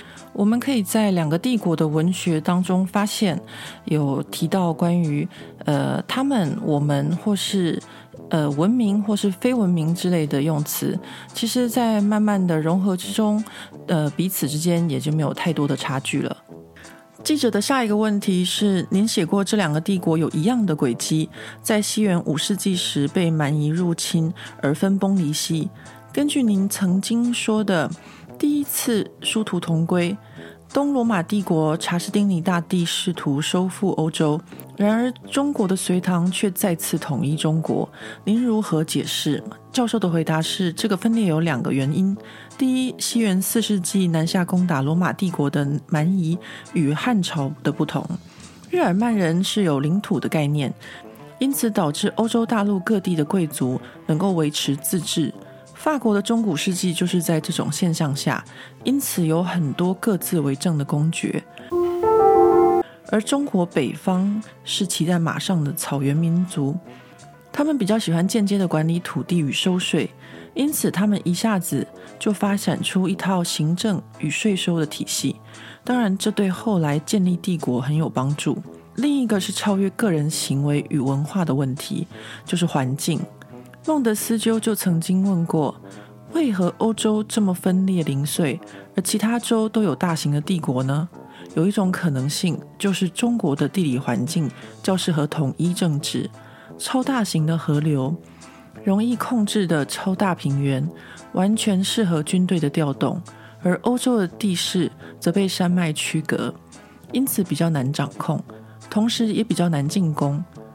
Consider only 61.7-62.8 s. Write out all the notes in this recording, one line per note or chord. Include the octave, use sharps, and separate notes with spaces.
F4
A4
G4
F4
G4
F4